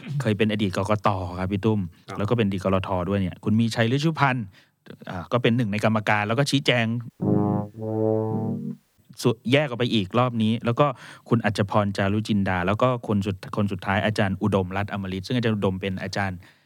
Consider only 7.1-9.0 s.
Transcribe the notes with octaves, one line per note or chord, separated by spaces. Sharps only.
G#2 C3 D#3 F#3
A2
D3 G3 A#3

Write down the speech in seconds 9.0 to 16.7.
สุแยกออกไปอีกรอบนี้ แล้วก็คุณอัจฉพรจารุจินดา แล้วก็คนสุดคนสุดท้ายอาจารย์อุดมรัตน์อมฤตซึ่งอาจารย์อุดมเป็นอาจารย์